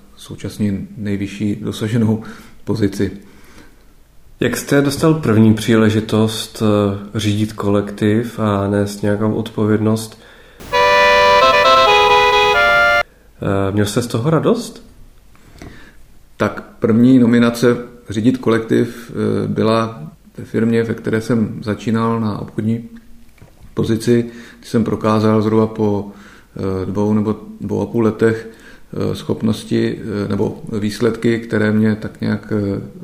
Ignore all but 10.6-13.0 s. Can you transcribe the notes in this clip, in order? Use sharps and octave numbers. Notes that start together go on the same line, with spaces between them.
B4 D5
C5 E5
B4 D5
C5 E5
C5 E5
G#4 B4
G#4 B4
G#4 B4
D5 F5